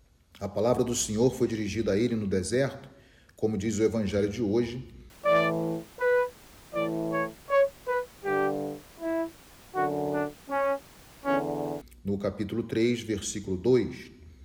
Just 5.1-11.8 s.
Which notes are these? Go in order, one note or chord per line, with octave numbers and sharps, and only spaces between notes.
A2 E3 D5
B4
A2 E3 D5
C#5
C#5
B4
G2 D3 G4
E4
F#2 D3 F#4
D4
C#4
E2 D3 C#4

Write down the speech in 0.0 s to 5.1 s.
A palavra do Senhor foi dirigida a ele no deserto, como diz o Evangelho de hoje,